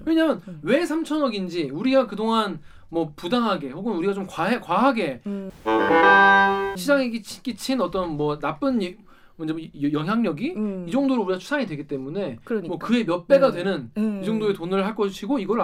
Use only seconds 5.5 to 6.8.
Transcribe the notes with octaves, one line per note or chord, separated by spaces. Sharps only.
A2
G2
E3
G3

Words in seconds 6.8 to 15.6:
시장에 끼친 어떤 뭐 나쁜 이- 먼저 뭐 이- 영향력이 음. 이 정도로 우리가 추산이 되기 때문에 그러니까. 뭐 그의 몇 배가 네. 되는 네. 이 정도의 돈을 할 것이고 이걸 네.